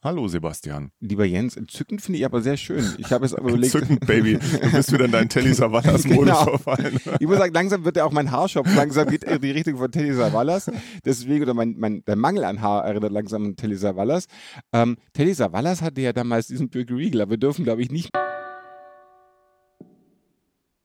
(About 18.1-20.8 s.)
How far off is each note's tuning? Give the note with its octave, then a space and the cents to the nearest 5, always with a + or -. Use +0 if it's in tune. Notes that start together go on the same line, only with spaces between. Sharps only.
F#4 +0 D5 -10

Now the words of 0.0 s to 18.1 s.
Hallo Sebastian. Lieber Jens, entzückend finde ich aber sehr schön. Ich habe es aber überlegt. Entzückend, Baby. Du bist wieder in deinen Telly Savalas Modus genau. verfallen. Ich muss sagen, langsam wird ja auch mein Haarschopf, langsam geht in die Richtung von Telly Savalas. Deswegen, oder mein, mein, der Mangel an Haar erinnert langsam an Telly Savalas. Ähm, Teddy Savalas hatte ja damals diesen Big Regal, aber wir dürfen, glaube ich, nicht